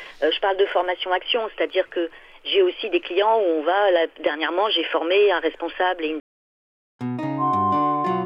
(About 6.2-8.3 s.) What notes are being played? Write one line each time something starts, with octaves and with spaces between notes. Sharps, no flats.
B2
C#3 D#4
F#4 F#5 C6
G2
D3 D4
B1 F#3 F4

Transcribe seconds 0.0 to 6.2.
Euh, je parle de formation action, c'est-à-dire que j'ai aussi des clients où on va, là, dernièrement, j'ai formé un responsable et une